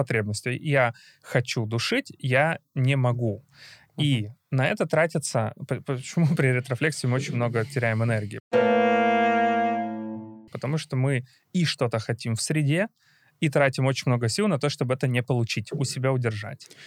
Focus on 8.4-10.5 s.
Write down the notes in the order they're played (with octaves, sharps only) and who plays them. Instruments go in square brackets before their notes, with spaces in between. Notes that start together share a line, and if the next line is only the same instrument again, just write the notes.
[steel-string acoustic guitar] A2 [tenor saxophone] A#3 [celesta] B4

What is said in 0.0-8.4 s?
потребностей. Я хочу душить, я не могу. И на это тратится... п- Почему при ретрофлексии мы очень много теряем энергии?